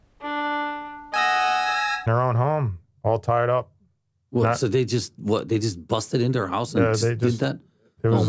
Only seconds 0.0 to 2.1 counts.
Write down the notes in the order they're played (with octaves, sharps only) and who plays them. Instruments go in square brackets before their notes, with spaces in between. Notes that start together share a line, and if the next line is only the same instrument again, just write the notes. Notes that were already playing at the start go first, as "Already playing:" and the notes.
[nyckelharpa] D4
[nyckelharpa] D#5 F#5 [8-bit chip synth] G#5 E6 A#6